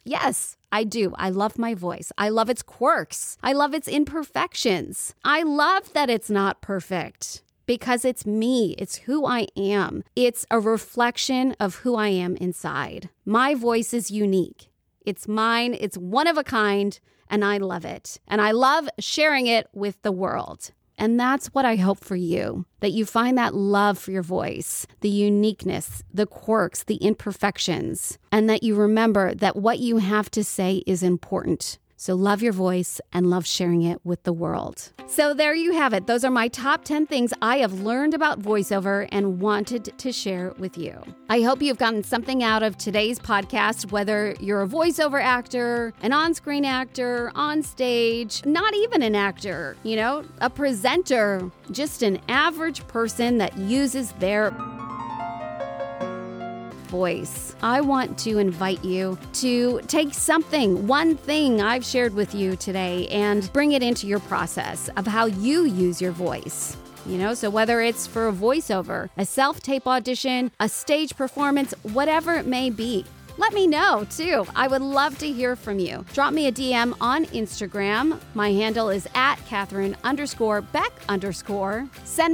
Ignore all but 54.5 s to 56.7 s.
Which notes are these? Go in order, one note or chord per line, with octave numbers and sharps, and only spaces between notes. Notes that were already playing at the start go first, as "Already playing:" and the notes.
Already playing: C2 A#2 A3 F6
D#6
C#6
C6
A#5
A5
F5
D#5
C#5
C#5
A#2 F#3 A#3 C#5
F5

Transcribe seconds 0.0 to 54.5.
yes, I do. I love my voice. I love its quirks. I love its imperfections. I love that it's not perfect because it's me. It's who I am. It's a reflection of who I am inside. My voice is unique. It's mine. It's one of a kind, and I love it. And I love sharing it with the world. And that's what I hope for you that you find that love for your voice, the uniqueness, the quirks, the imperfections, and that you remember that what you have to say is important. So love your voice and love sharing it with the world. So there you have it. Those are my top 10 things I have learned about voiceover and wanted to share with you. I hope you've gotten something out of today's podcast, whether you're a voiceover actor, an on screen actor, on stage, not even an actor, you know, a presenter, just an average person that uses their